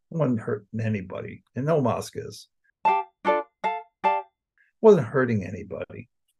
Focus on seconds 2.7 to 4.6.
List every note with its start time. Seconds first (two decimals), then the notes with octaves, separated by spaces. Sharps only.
2.85 G4 F5 A5
3.25 D4 F4 A4 D5
3.64 A4 F5 A5
4.04 G4 D5 F5 A5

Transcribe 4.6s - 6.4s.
Wasn't hurting anybody.